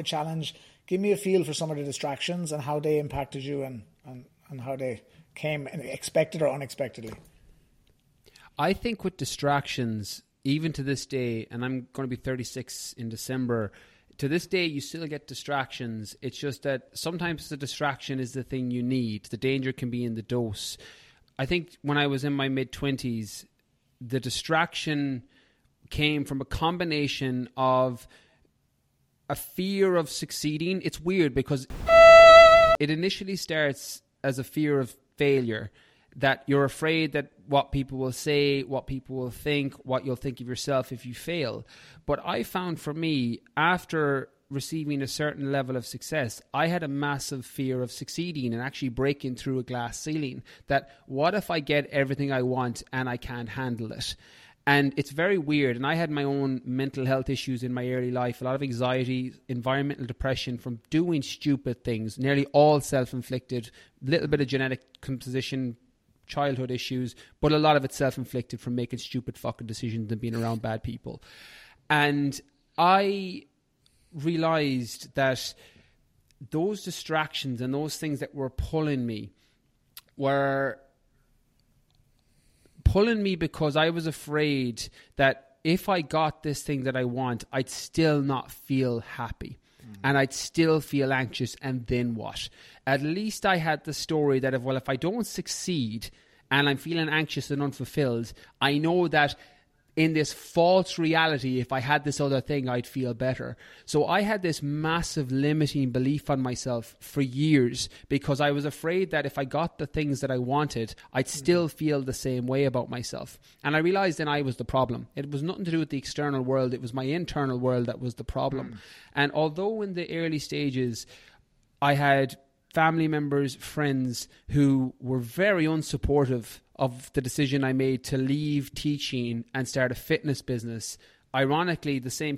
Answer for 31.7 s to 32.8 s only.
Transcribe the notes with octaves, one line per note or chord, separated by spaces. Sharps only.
E5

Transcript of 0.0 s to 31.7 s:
challenge? Give me a feel for some of the distractions and how they impacted you and, and, and how they came expected or unexpectedly. I think with distractions, even to this day, and I'm going to be 36 in December, to this day, you still get distractions. It's just that sometimes the distraction is the thing you need. The danger can be in the dose. I think when I was in my mid 20s, the distraction came from a combination of a fear of succeeding. It's weird because